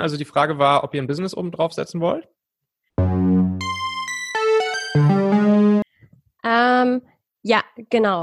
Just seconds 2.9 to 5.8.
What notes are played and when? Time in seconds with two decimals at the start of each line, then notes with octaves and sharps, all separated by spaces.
2.98 F#2
3.61 C6
4.08 B6
4.35 A4
4.60 F#5
4.74 G6
4.95 D3
5.09 G3
5.32 G#3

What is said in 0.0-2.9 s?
Also die Frage war, ob ihr ein Business oben draufsetzen wollt.